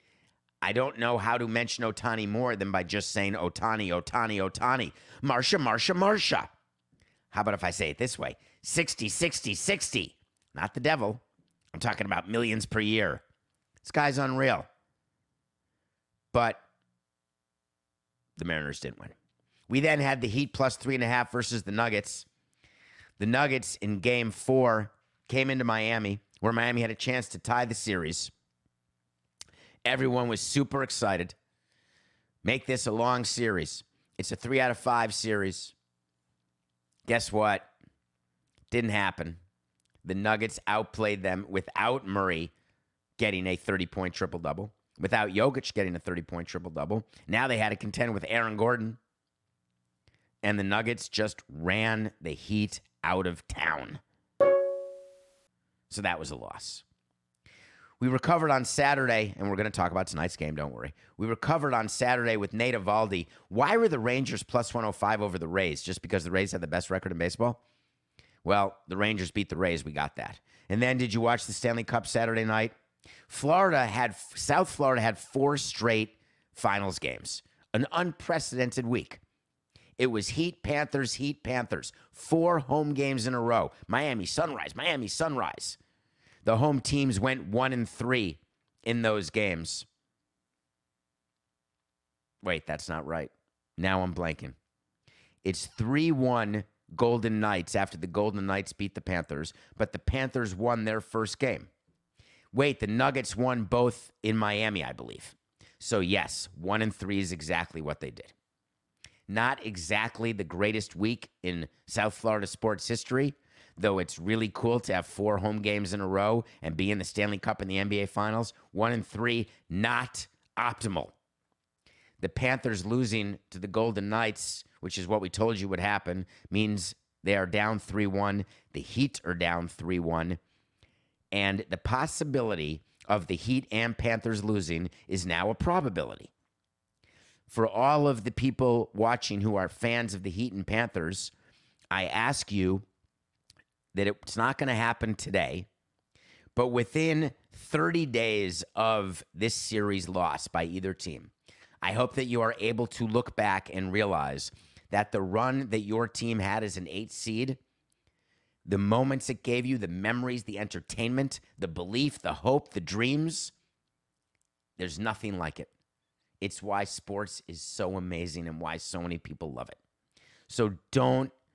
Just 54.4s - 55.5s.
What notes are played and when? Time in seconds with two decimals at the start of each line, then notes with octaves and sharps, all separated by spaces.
54.41 C#5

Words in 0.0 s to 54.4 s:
I don't know how to mention Ohtani more than by just saying Ohtani, Ohtani, Ohtani. Marsha, Marsha, Marsha. How about if I say it this way 60, 60, 60. Not the devil. I'm talking about millions per year. This guy's unreal. But the Mariners didn't win. We then had the Heat plus three and a half versus the Nuggets. The Nuggets in game four came into Miami, where Miami had a chance to tie the series. Everyone was super excited. Make this a long series. It's a three out of five series. Guess what? Didn't happen. The Nuggets outplayed them without Murray getting a 30 point triple double, without Jokic getting a 30 point triple double. Now they had to contend with Aaron Gordon. And the Nuggets just ran the Heat out of town.